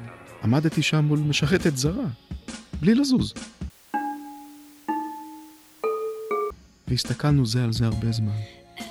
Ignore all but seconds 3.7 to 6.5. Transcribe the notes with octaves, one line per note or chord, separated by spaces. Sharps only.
D4
D#4
A4
G#4